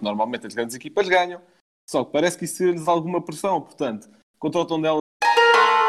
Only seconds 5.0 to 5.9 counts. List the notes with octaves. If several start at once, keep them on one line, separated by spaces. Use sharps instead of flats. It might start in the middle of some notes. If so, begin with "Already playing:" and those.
G#5 A#5
A#4
A3 F#5 C6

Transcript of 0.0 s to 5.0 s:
normalmente as grandes equipas ganham. Só que parece que isso lhes alguma pressão. Portanto, contra o Tondela